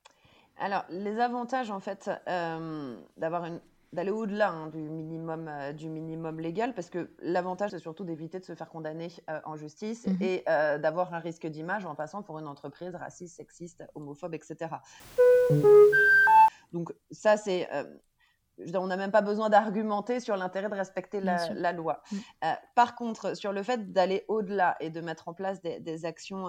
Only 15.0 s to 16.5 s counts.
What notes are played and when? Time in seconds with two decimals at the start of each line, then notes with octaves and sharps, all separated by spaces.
15.18 B4
15.50 D3
15.63 G#4
15.92 G6
16.27 A5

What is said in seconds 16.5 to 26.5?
Donc ça c'est on n'a même pas besoin d'argumenter sur l'intérêt de respecter la, loi. Mm. Euh, par contre, sur le fait d'aller au-delà et de mettre en place des, actions